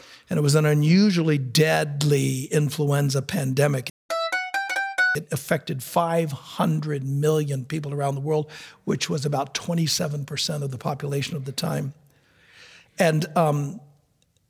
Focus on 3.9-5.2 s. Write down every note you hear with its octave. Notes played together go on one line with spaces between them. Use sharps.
E5
F#5
G5
F#5
G5
F#5